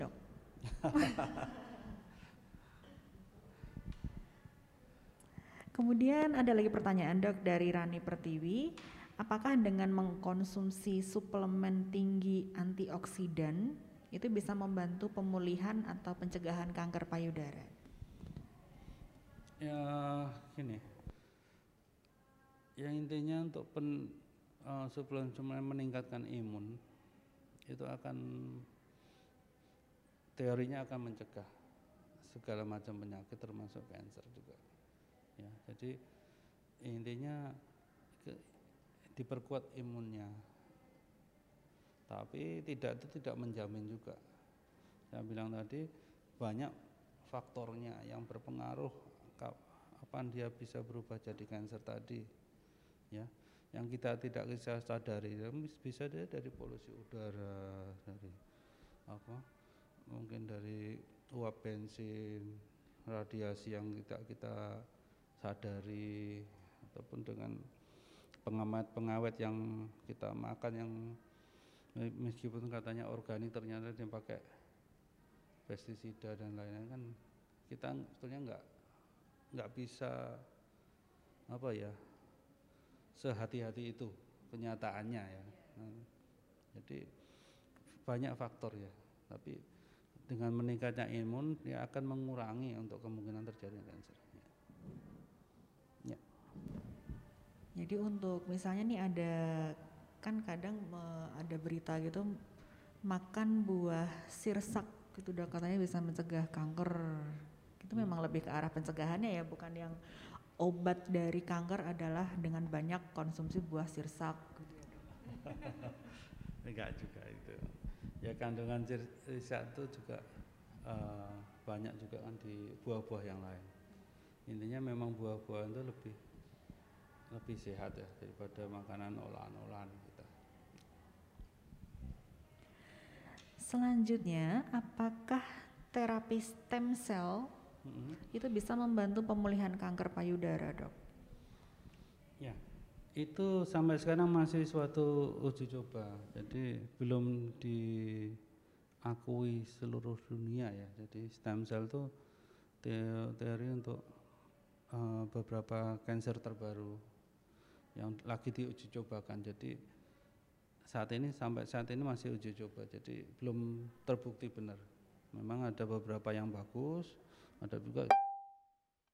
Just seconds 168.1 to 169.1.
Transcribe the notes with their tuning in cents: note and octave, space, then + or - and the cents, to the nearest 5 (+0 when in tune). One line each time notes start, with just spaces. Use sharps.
G5 +20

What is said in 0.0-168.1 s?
dok. Kemudian ada lagi pertanyaan dok dari Rani Pertiwi, apakah dengan mengkonsumsi suplemen tinggi antioksidan itu bisa membantu pemulihan atau pencegahan kanker payudara? Ya gini, yang intinya untuk pen, uh, suplemen meningkatkan imun itu akan teorinya akan mencegah segala macam penyakit termasuk kanker juga. Ya, jadi intinya ke, diperkuat imunnya. Tapi tidak itu tidak menjamin juga. Saya bilang tadi banyak faktornya yang berpengaruh kapan dia bisa berubah jadi kanker tadi. Ya yang kita tidak bisa sadari bisa dia dari polusi udara dari apa mungkin dari uap bensin radiasi yang tidak kita sadari ataupun dengan pengamat-pengawet yang kita makan yang meskipun katanya organik ternyata dia pakai pestisida dan lain-lain kan kita sebetulnya nggak nggak bisa apa ya sehati-hati itu kenyataannya ya nah, jadi banyak faktor ya tapi dengan meningkatnya imun dia akan mengurangi untuk kemungkinan terjadinya kanker. Ya. ya. Jadi untuk misalnya nih ada kan kadang ada berita gitu makan buah sirsak itu udah katanya bisa mencegah kanker. Itu hmm. memang lebih ke arah pencegahannya ya, bukan yang obat dari kanker adalah dengan banyak konsumsi buah sirsak gitu ya. Enggak juga itu. Ya kandungan zat itu juga uh, banyak juga kan di buah-buah yang lain. Intinya memang buah-buah itu lebih lebih sehat ya daripada makanan olahan-olahan kita. Selanjutnya apakah terapi stem cell mm-hmm. itu bisa membantu pemulihan kanker payudara dok ya itu sampai sekarang masih suatu uji coba, jadi belum diakui seluruh dunia ya. Jadi stem cell itu teori untuk uh, beberapa kanker terbaru yang lagi diuji cobakan. Jadi saat ini sampai saat ini masih uji coba, jadi belum terbukti benar. Memang ada beberapa yang bagus, ada juga